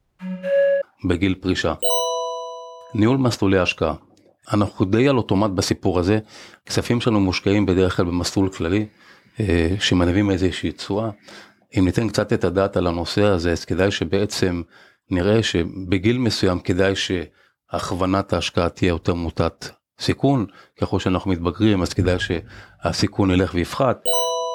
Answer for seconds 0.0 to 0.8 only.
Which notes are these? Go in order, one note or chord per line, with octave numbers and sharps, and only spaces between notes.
F#3
C#5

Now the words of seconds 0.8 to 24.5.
בגיל פרישה. ניהול מסלולי השקעה, אנחנו די על אוטומט בסיפור הזה, כספים שלנו מושקעים בדרך כלל במסלול כללי, אה, שמניבים איזושהי תשואה. אם ניתן קצת את הדעת על הנושא הזה, אז כדאי שבעצם נראה שבגיל מסוים כדאי שהכוונת ההשקעה תהיה יותר מוטת סיכון, ככל שאנחנו מתבגרים אז כדאי שהסיכון ילך ויפחת.